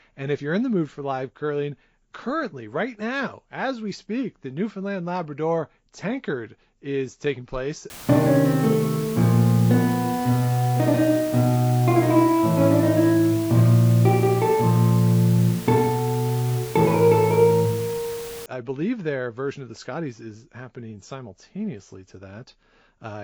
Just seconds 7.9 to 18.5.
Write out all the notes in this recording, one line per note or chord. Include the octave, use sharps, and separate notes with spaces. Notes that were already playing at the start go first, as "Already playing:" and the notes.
C3 D#3 D4
C#4
C4
A3
A#2 F3
B3
B2
D#4
D4
D#4
B2
F4
E4
D#4
E4
A2 E3
C#4
D4
D#4
E4
A#2 F3
G4
G4
A4
A#2 F3
B2 A4
A2 E3 A4
B4
A#4
A4
A#4